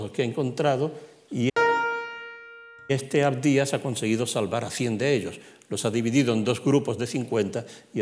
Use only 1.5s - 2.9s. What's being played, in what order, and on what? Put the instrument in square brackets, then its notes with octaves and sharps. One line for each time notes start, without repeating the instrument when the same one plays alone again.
[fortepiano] A#4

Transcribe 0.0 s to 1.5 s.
los que ha encontrado y